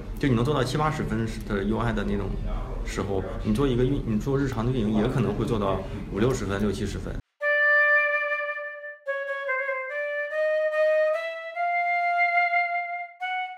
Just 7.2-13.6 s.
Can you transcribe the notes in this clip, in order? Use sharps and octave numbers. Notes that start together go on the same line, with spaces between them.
D5
C#5
C#5
C5
C#5
C5
D5
D#5
D#5
E5
F5
F#5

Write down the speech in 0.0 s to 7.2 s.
就你能做到七八十分的 UI 的那种 时候，你做一个运，你做日常的运营也可能会做到五六十分、六七十分。